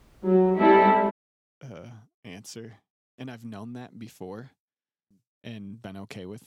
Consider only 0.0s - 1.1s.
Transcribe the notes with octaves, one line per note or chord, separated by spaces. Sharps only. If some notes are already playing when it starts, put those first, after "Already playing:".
F#3
G3 G#3 C4 E4 A4